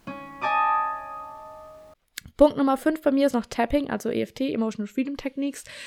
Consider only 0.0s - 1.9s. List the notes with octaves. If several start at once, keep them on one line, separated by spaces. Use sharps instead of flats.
C#4
D#5 G#5 A5 D6 D#6